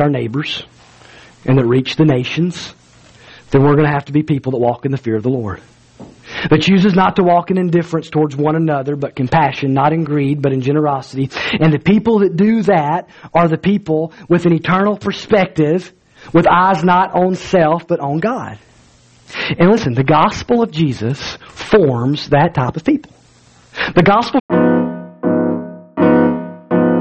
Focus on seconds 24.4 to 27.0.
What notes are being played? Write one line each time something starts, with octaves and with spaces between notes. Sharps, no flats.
G#2 F3 B3
G#2 F3 B3
G#2 F3 B3
G#2 F3 B3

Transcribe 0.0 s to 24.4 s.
our neighbors and that reach the nations, then we're going to have to be people that walk in the fear of the Lord. That chooses not to walk in indifference towards one another, but compassion, not in greed, but in generosity. And the people that do that are the people with an eternal perspective, with eyes not on self, but on God. And listen, the gospel of Jesus forms that type of people. The gospel